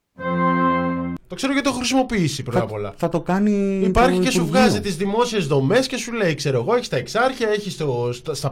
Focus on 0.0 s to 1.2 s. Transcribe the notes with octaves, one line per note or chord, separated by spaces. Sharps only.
F2 C4 C5